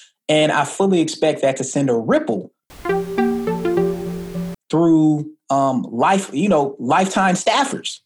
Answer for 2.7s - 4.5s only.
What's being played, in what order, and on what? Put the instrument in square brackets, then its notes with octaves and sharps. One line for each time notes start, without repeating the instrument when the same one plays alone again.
[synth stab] F4
[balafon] F3 [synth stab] G4
[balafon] A#3 [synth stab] G4
[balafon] F3 [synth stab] A4
[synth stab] F4
[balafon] F3 [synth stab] G4
[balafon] F3
F3